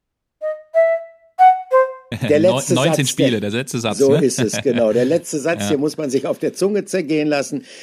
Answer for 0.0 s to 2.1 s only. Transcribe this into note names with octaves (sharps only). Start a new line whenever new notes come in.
D#5
E5
F#5
C5